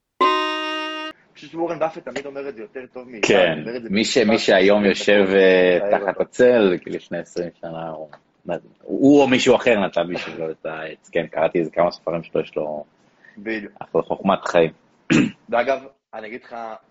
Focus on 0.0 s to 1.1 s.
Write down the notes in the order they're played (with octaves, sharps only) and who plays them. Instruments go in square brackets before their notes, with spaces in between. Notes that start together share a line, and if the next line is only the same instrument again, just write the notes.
[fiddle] D#4 [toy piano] F#4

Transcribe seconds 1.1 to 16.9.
פשוט וורן באפט תמיד אומר את זה יותר טוב מאיתנו. כן, מי, ש, מי שהיום יושב אה, תחת הצל, לפני 20 שנה, הוא, הוא או מישהו אחר נתן בשבילו את העץ. כן, קראתי איזה כמה ספרים שלו, יש לו אחלה חוכמת חיים. ואגב, אני אגיד לך,